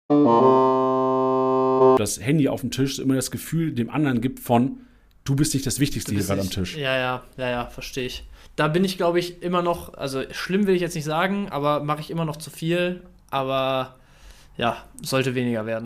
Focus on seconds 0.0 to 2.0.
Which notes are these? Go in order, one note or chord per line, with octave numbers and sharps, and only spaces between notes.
D3
A#2
C3
C3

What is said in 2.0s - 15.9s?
Das Handy auf dem Tisch immer das Gefühl dem anderen gibt von, du bist nicht das Wichtigste hier gerade am Tisch. Ja, ja, ja, ja, verstehe ich. Da bin ich, glaube ich, immer noch, also schlimm will ich jetzt nicht sagen, aber mache ich immer noch zu viel, aber ja, sollte weniger werden.